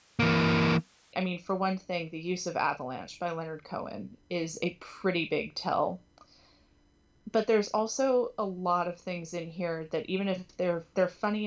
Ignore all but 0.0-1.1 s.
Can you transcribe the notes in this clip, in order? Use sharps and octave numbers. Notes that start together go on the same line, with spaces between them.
E3 A#3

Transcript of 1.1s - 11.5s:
I mean, for one thing, the use of Avalanche by Leonard Cohen is a pretty big tell. But there's also a lot of things in here that even if they're they're funny